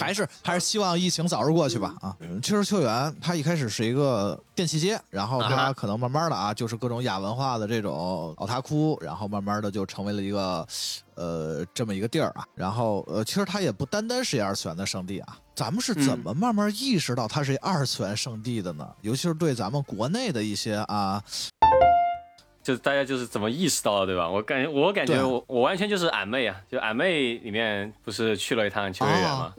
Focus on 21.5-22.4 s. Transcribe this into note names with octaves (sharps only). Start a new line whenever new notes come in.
A5
C5
F5